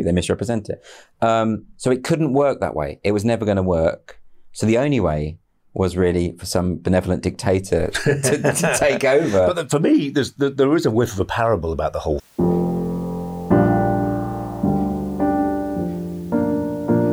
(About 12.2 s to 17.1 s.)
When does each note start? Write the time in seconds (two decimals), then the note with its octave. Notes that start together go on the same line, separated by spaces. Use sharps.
12.38 F1 F2 F3
13.50 A#1 A#2 G3 D4 G4
14.63 D2 D3 G3
15.19 D4 G4
15.76 F2 F3
16.32 A#3 D4
16.88 A#2 F3 A#3 D4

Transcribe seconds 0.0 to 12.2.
They misrepresent it. Um, so it couldn't work that way. It was never going to work. So the only way was really for some benevolent dictator to, to take over. But for me, there's, there, there is a whiff of a parable about the whole